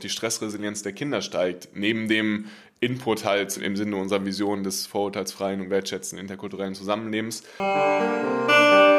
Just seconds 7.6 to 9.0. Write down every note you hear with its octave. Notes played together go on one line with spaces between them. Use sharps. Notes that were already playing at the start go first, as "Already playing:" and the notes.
Already playing: G3
D3
A#3
C3
D4
G3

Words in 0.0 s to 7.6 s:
die Stressresilienz der Kinder steigt, neben dem Input halt im Sinne unserer Vision des vorurteilsfreien und wertschätzenden interkulturellen Zusammenlebens,